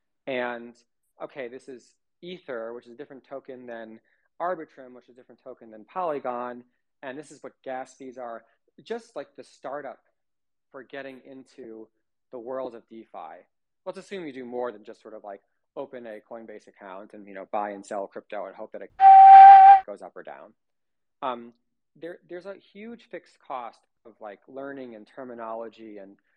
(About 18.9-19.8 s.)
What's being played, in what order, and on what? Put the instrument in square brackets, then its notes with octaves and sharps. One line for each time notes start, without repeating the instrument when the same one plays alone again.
[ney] G5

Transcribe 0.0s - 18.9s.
And okay, this is Ether, which is a different token than Arbitrum, which is a different token than Polygon. And this is what gas fees are. Just like the startup for getting into the world of DeFi. Let's assume you do more than just sort of like, open a Coinbase account and you know buy and sell crypto and hope that it